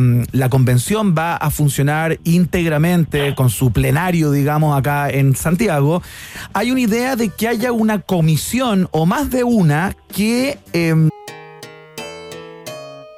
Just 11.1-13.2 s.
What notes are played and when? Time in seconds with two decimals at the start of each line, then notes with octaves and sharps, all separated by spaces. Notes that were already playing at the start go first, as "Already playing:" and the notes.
Already playing: G#4
11.28 D#3
11.63 D#3
11.98 E2 A4
12.32 E3
12.66 C#3 D#5